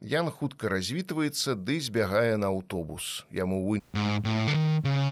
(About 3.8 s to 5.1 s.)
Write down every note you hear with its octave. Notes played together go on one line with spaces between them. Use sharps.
G#2
A2
D3
D#3
C#3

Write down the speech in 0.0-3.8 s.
Ян хутка развітваецца ды збягае на аўтобус, яму ў